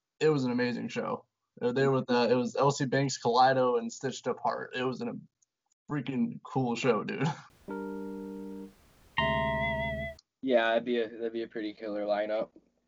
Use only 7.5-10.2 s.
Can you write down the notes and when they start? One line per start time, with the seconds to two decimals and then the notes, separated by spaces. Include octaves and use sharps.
7.68 G3 D4 A#4
9.18 D2 C3 G#3 E5 A#5 C6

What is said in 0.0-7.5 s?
it was an amazing show. They were with uh, it was Elsie Banks, Kaleido, and Stitched Up Heart. It was a freaking cool show, dude.